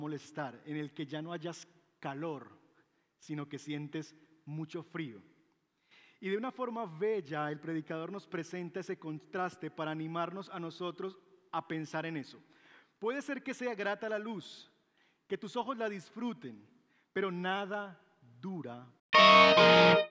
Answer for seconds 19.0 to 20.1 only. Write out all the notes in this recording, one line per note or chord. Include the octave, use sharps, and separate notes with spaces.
A#4 D#5 E5 C#6
F3 G#4 A#4